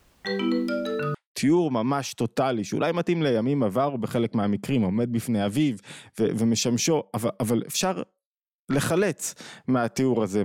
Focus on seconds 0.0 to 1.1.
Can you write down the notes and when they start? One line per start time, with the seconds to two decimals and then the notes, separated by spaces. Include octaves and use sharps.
0.25 G3 G4 B4
0.39 B3 E4
0.52 B4
0.68 D5 F6
0.85 A4 E6
0.99 D3 D#6